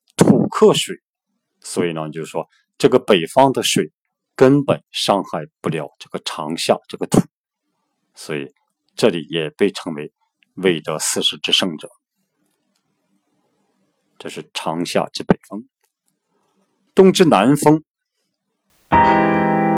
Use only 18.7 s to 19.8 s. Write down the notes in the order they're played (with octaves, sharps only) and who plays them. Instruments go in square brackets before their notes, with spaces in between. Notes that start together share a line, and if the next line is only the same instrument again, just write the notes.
[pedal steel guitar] E3 G#3 C4 E4 G4 [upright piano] A#5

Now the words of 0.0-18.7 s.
土克水，所以呢，就是说。这个北方的水根本伤害不了这个长夏这个土，所以这里也被称为未得四时之盛者。这是长夏之北风。冬之南风，